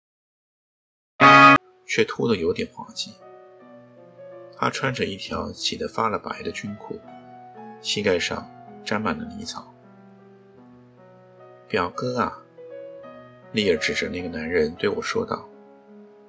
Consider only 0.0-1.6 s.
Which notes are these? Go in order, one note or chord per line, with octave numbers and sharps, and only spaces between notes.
C#3 B3 C#4 D#5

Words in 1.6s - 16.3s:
却秃得有点滑稽。他穿着一条洗得发了白的军裤，膝盖上沾满了泥草。表哥啊，丽儿指着那个男人对我说道